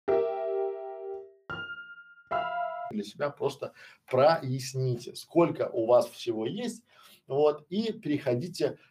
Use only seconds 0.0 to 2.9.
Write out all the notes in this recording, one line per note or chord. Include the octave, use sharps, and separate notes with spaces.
G4 A#4 E5
F6
E5 F5 B5 E6 F6